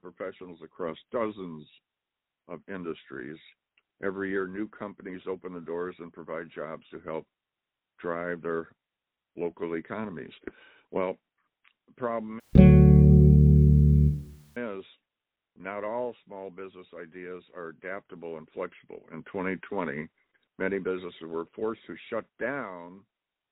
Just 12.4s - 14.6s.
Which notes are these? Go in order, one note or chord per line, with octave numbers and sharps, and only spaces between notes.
D2 F#3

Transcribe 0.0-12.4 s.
professionals across dozens of industries. Every year, new companies open the doors and provide jobs to help drive their local economies. Well, the problem